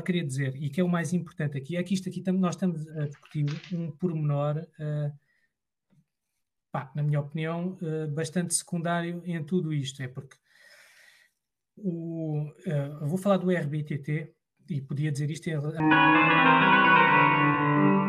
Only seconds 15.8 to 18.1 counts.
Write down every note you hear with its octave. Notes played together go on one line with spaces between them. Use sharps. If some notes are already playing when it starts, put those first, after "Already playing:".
Already playing: D#3
C#4 B4 C#5
E3 C5 D5
B4 C#5
C4
A#4 C5
G3 B4 C#5
B4 C#5
E3 B4 C#5
A#4 C5
D3 B4 C#5
D3
D3
G3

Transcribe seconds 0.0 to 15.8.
a querer dizer, e que é o mais importante aqui, é que isto aqui nós estamos a discutir um pormenor uh, pá, na minha opinião, uh, bastante secundário em tudo isto. É porque o, uh, vou falar do RBTT e podia dizer isto, a